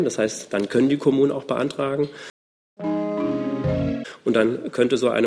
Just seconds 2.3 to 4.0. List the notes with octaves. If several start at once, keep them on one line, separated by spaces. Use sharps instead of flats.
F3 G#3 D#4 G#4
C3 C#4 D4 E4
A#1 F2 C#3 A#3 C#4 C5 D#5 E5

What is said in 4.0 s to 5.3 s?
Und dann könnte so eine